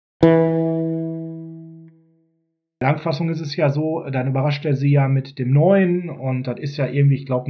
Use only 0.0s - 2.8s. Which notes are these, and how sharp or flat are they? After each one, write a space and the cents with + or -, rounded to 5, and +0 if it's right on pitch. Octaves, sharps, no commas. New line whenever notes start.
E3 -20